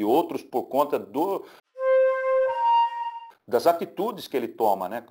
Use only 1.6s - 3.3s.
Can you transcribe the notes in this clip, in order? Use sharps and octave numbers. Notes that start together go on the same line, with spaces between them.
C5
A#5